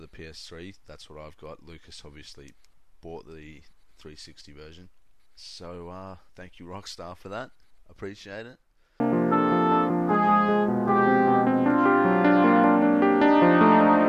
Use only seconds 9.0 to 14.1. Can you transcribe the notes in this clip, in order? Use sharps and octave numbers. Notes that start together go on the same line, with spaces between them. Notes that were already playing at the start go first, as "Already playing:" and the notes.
Already playing: C3 A#3 D4
F3
D4 A4
F3
D4
F3
G#3 G#4
G#3
G#3
B2
G#3 G4
C4
B2
C4
D4 F4
G4
F#3
D4
A#3
D4
D4
G4
D4 D#4
F3
A3
D4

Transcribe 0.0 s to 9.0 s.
the PS3. That's what I've got. Lucas obviously bought the 360 version. So uh, thank you, Rockstar, for that. Appreciate it.